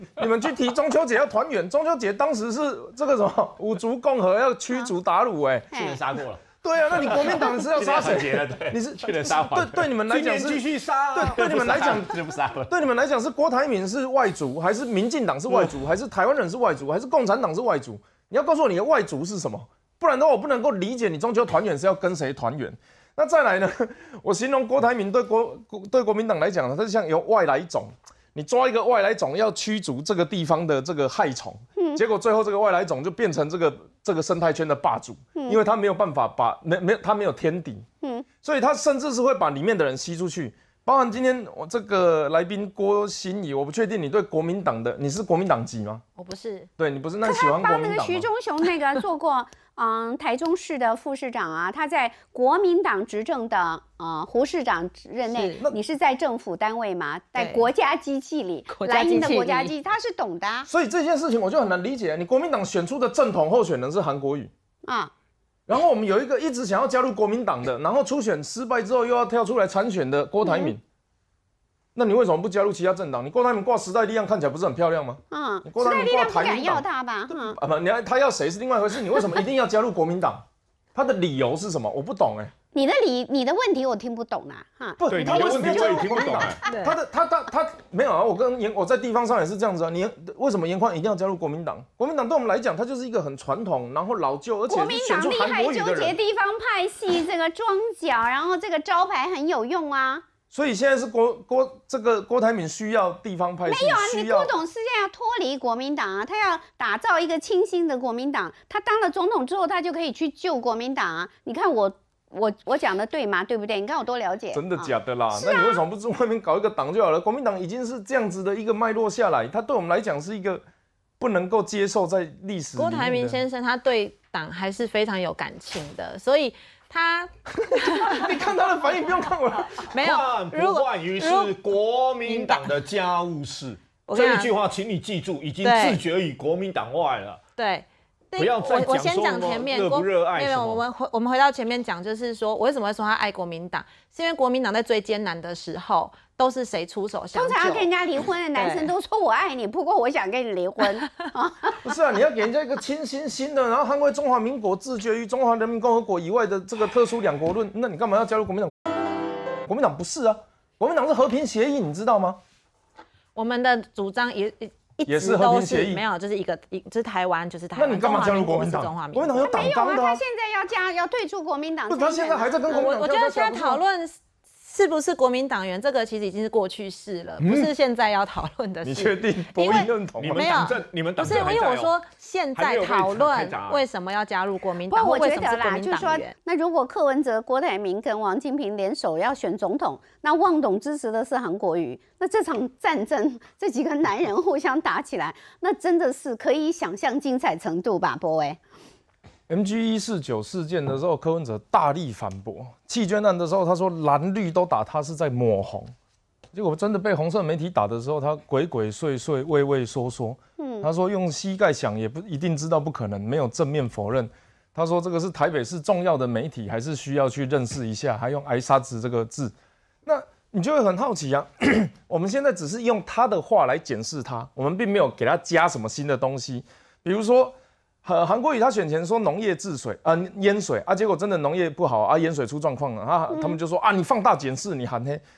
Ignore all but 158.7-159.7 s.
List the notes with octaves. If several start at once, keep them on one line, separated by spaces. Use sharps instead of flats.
G2 E4
G4
E4
E3
C5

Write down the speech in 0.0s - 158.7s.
你们去提中秋节要团圆，中秋节当时是这个什么五族共和要驱逐鞑虏，哎， 去年杀过了，对啊，那你国民党是要杀谁？了，对，你是去年杀完对对你们来讲是继续杀啊，对对你们来讲 就不杀了。对你们来讲是郭台铭是外族，还是民进党是外族，还是台湾人是外族，还是共产党是外族？你要告诉我你的外族是什么，不然的话我不能够理解你中秋团圆是要跟谁团圆。那再来呢？我形容郭台铭对国国对国民党来讲呢，他就像有外来种，你抓一个外来种要驱逐这个地方的这个害虫，结果最后这个外来种就变成这个这个生态圈的霸主，因为它没有办法把没没有他没有天敌，嗯所以它甚至是会把里面的人吸出去。包含今天我这个来宾郭心怡，我不确定你对国民党的你是国民党籍吗？我不是，对你不是那喜欢国民党吗？个徐忠雄那个做过，嗯，台中市的副市长啊，他在国民党执政的呃胡市长任内是，你是在政府单位吗？在国家机器里，国家蓝营的国家机，他是懂的啊所以这件事情我就很难理解，你国民党选出的正统候选人是韩国瑜，啊。然后我们有一个一直想要加入国民党的，然后初选失败之后又要跳出来参选的郭台铭，那你为什么不加入其他政党？你郭台铭挂时代力量看起来不是很漂亮吗？嗯，你郭台铭时代力量不挂台民党敢要他吧？嗯，啊不，你要他要谁是另外一回事，你为什么一定要加入国民党？他的理由是什么？我不懂哎、你的理你的问题我听不懂啦，哈。不，对他为什么要加入你的问题我也听国民党？不懂哎。他的他他他没有啊！我跟严我在地方上也是这样子啊。你为什么严宽一定要加入国民党？国民党对我们来讲，它就是一个很传统，然后老旧，而且国民党厉害，纠。结地方派系这个庄脚，然后这个招牌很有用啊。所以现在是郭郭这个郭台铭需要地方派系，没有啊，你郭董事现在要脱离国民党啊，他要打造一个清新的国民党。他当了总统之后，他就可以去救国民党啊。你看我我我讲的对吗？对不对？你看我多了解。真的啊假的啦？那你为什么不是外面搞一个党就好了？国民党已经是这样子的一个脉络下来，它对我们来讲是一个不能够接受在历史。郭台铭先生他对党还是非常有感情的，所以他你看他的反应，不用看我了。没有换。如果不换于是国民党的家务事。这一句话，请你记住，已经对自绝于国民党外了。对。不要再我我先讲前面，热不国没有，热爱什么我们回我们回到前面讲，就是说我为什么会说他爱国民党，是因为国民党在最艰难的时候都是谁出手相救？通常要跟人家离婚的男生都说我爱你，不过我想跟你离婚啊。不是啊，你要给人家一个清新新的，然后捍卫中华民国自决于中华人民共和国以外的这个特殊两国论，那你干嘛要加入国民党？